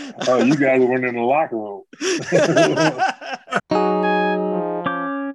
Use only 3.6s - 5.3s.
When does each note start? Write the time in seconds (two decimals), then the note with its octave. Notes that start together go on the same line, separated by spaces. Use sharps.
3.71 F#3 D#4 F#4 G#4
4.03 G#5
4.52 F3
4.86 C#4 D6 G6